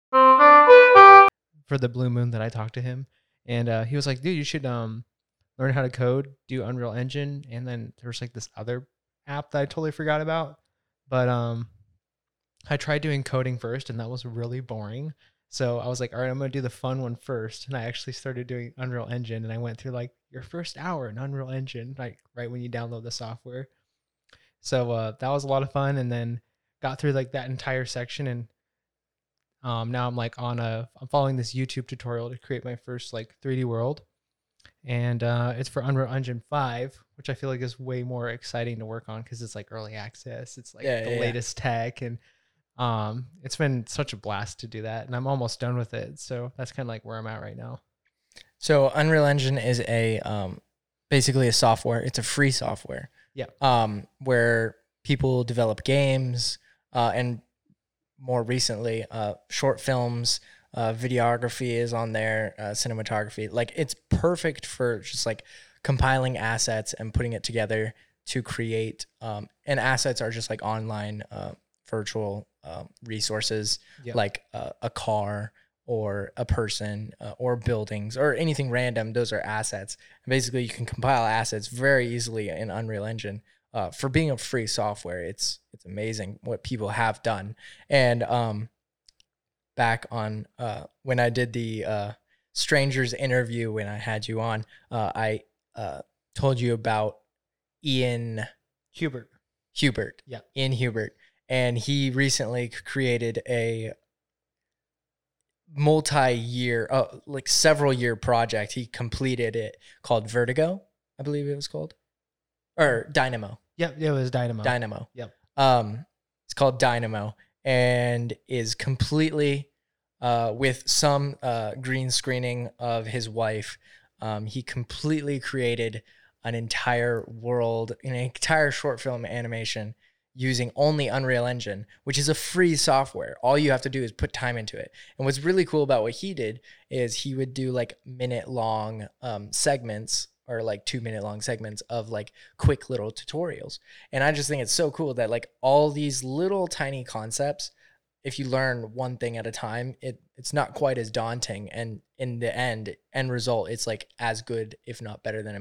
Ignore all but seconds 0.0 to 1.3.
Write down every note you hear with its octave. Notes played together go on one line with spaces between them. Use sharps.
C4
D4
B4
G4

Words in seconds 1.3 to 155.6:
for the blue moon that I talked to him. And uh he was like, dude, you should um learn how to code, do Unreal Engine, and then there's like this other app that I totally forgot about. But um I tried doing coding first and that was really boring. So I was like, all right, I'm gonna do the fun one first. And I actually started doing Unreal Engine and I went through like your first hour in Unreal Engine, like right when you download the software. So uh, that was a lot of fun and then got through like that entire section and um, now I'm like on a I'm following this YouTube tutorial to create my first like 3D world. And uh, it's for Unreal Engine 5, which I feel like is way more exciting to work on because it's like early access. It's like Yeah, the yeah, yeah. latest tech and um it's been such a blast to do that and i'm almost done with it so that's kind of like where i'm at right now So Unreal Engine is a um, basically a software. It's a free software. Yeah. Um, where people develop games uh, and more recently uh, short films. Uh, videography is on there. Uh, cinematography. Like it's perfect for just like compiling assets and putting it together to create. Um, and assets are just like online uh, virtual uh, resources Yeah. like uh, a car or a person uh, or buildings or anything random. Those are assets. And basically, you can compile assets very easily in Unreal Engine. Uh, for being a free software, it's it's amazing what people have done. And um, back on uh, when I did the uh, strangers interview when I had you on, uh, I uh, told you about Ian hubert Hubert. Yeah. Ian Hubert. And he recently created a multi-year, uh, like several year project. He completed it called Vertigo, I believe it was called, or Dynamo. yep it was dynamo Dynamo. Yep. Um, it's called Dynamo and is completely uh, with some uh, green screening of his wife. Um, he completely created an entire world, an entire short film animation using only Unreal Engine, which is a free software. All you have to do is put time into it. And what's really cool about what he did is he would do like minute long um, segments or like two minute long segments of like quick little tutorials. And I just think it's so cool that like all these little tiny concepts, if you learn one thing at a time, it it's not quite as daunting. And in the end, end result, it's like as good, if not better than a